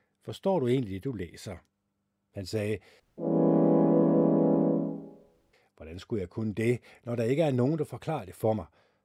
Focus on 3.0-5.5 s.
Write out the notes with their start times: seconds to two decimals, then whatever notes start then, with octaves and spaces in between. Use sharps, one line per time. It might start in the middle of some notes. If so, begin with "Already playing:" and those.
3.20 E3 G3 G#3 A#3 B3 C#4